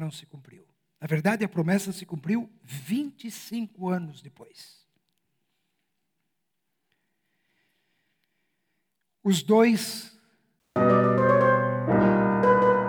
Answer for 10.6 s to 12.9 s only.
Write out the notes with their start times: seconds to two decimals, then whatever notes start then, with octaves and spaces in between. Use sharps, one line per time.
10.76 B2 G3 B3 D#5
10.90 D5
11.04 D5
11.18 C5
11.29 C#5
11.41 C5
11.87 C2 A#2 G3 A#3 D#4
12.43 B4
12.62 B4